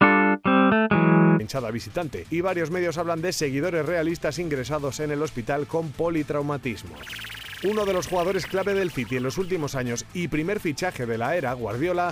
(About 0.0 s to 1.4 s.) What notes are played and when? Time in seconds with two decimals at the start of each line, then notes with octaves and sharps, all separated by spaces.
0.01 G3 D4 F4 A4
0.46 G3 C4
0.72 A3
0.91 E3 F#3 G#3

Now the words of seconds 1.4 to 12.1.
hinchada visitante y varios medios hablan de seguidores realistas ingresados en el hospital con politraumatismo. Uno de los jugadores clave del City en los últimos años y primer fichaje de la era, Guardiola,